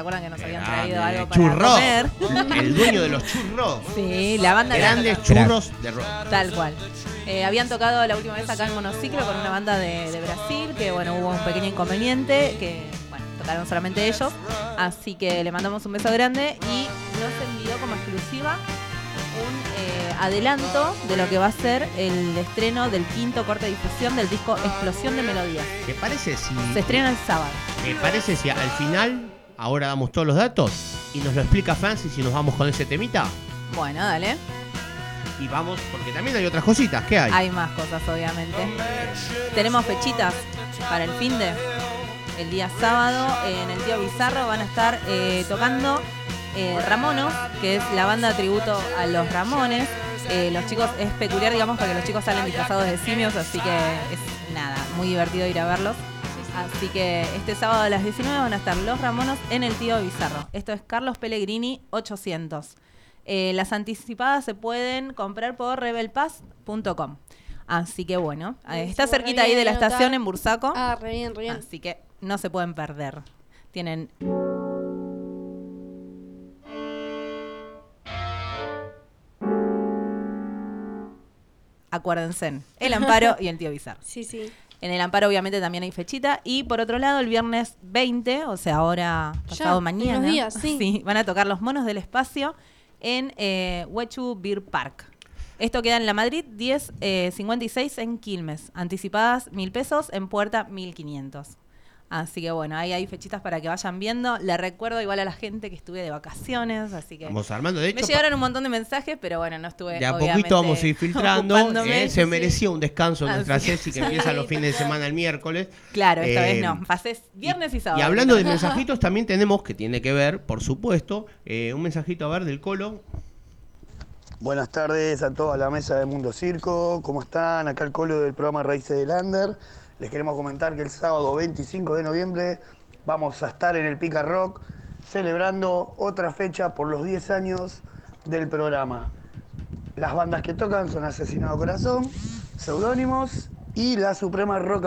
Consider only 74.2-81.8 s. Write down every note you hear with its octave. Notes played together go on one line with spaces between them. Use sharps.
F#3 B3 C#4 A4
A3 D4
A#1 F#2 A#2 A#3 E5 B6
G2 D4 A4 C#5
G#3 A#3 C#4 F#4 G4 A4